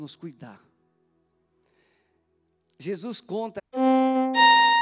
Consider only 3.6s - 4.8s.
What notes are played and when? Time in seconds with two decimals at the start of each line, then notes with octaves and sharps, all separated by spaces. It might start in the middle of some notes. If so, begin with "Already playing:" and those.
3.76 C4
4.36 A#5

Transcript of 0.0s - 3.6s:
nos cuidar. Jesus conta